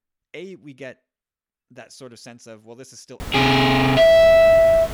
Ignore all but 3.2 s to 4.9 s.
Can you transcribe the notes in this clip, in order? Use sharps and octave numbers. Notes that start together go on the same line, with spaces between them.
C3 G#4
E5